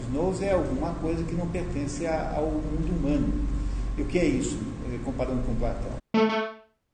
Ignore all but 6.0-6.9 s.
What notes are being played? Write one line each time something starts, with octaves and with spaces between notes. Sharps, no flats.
A3
A3